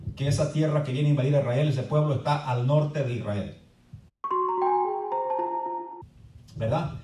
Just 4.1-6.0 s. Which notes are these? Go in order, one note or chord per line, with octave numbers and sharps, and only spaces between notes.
C#6
F#4 C6
A#5
F#4 G5
G#5
G#4
C5 A#5
A5
F4 A#5
F4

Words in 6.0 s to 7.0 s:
¿Verdad?